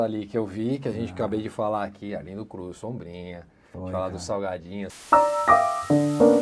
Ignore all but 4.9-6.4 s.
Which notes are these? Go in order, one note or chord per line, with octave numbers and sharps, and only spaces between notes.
D5 A#5 E6
E5 F5 G5 D6 D#6 A#6
D3
A#3 B3 C#4 D4 A#4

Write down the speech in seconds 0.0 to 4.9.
ali que eu vi, que a gente ah. acabei de falar aqui, Alindo Cruz, Sombrinha, Foi, falar cara. do Salgadinho,